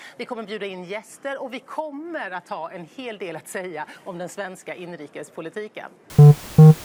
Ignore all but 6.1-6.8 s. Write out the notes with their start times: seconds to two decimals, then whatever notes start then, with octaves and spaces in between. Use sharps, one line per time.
6.18 D3
6.58 D#3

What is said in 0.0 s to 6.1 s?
Vi kommer bjuda in gäster och vi kommer att ha en hel del att säga om den svenska inrikespolitiken.